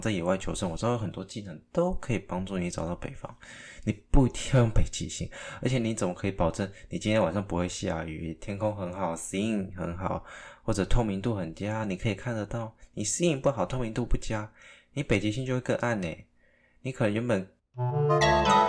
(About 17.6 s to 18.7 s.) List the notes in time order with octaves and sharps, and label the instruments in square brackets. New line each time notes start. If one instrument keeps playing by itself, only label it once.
[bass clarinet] B2
D3
[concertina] F4 D#5
[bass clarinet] C#2 [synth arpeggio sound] C#5 E5 A#6 [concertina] A5
[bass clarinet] G3 [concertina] A4 E5 [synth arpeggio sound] B4 D#6